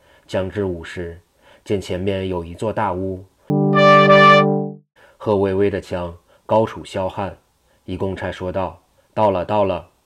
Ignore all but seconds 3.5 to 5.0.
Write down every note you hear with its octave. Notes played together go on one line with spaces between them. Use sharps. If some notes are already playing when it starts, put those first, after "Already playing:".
Already playing: D3 G3
D5
D5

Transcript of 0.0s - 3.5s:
将至午时，见前面有一座大屋，